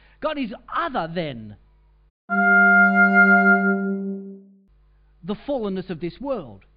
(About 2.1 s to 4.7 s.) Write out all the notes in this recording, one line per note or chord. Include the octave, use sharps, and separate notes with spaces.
G3 F5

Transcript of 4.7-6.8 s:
the fallenness of this world.